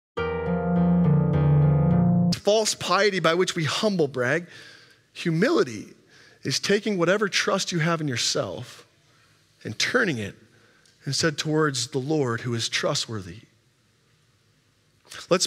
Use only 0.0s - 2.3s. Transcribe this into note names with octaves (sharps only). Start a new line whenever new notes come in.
E2 G4 A#4
F3
E2
D3
E2
F3
A#2